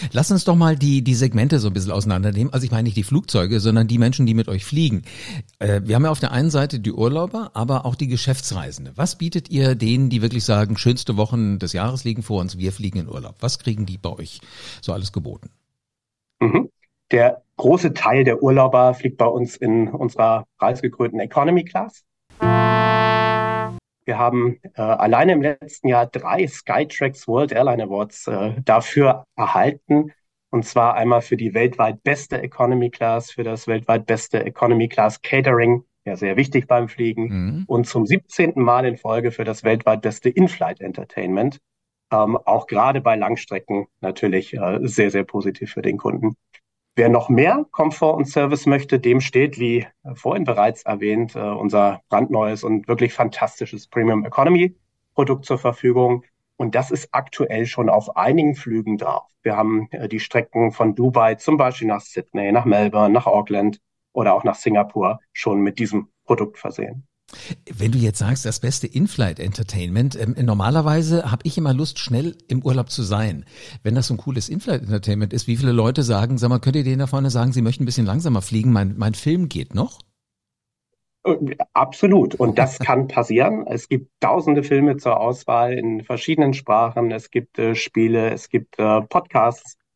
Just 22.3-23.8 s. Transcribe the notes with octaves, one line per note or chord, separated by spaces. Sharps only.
A#2 F#3 A3 F4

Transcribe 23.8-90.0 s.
Wir haben äh, alleine im letzten Jahr drei Skytrax World Airline Awards äh, dafür erhalten. Und zwar einmal für die weltweit beste Economy Class, für das weltweit beste Economy Class Catering, ja sehr wichtig beim Fliegen. Mhm. Und zum 17. Mal in Folge für das weltweit beste In-Flight Entertainment. Ähm, auch gerade bei Langstrecken natürlich äh, sehr, sehr positiv für den Kunden. Wer noch mehr Komfort und Service möchte, dem steht, wie vorhin bereits erwähnt, äh, unser brandneues und wirklich fantastisches Premium Economy Produkt zur Verfügung. Und das ist aktuell schon auf einigen Flügen drauf. Wir haben äh, die Strecken von Dubai zum Beispiel nach Sydney, nach Melbourne, nach Auckland oder auch nach Singapur schon mit diesem Produkt versehen. Wenn du jetzt sagst, das beste In-Flight-Entertainment, ähm, normalerweise habe ich immer Lust, schnell im Urlaub zu sein. Wenn das so ein cooles In-Flight-Entertainment ist, wie viele Leute sagen, sag mal, könnt ihr denen da vorne sagen, sie möchten ein bisschen langsamer fliegen, mein, mein Film geht noch? Äh, absolut. Und das kann passieren. Es gibt tausende Filme zur Auswahl in verschiedenen Sprachen. Es gibt äh, Spiele, es gibt äh, Podcasts,